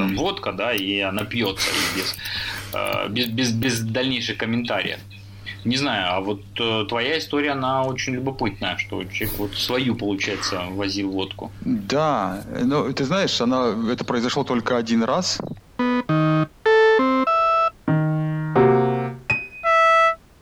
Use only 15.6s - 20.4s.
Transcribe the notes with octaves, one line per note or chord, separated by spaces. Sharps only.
B3
D#3
A4
C4
E5
D#3
C3 A#3 F#4
D#7
E5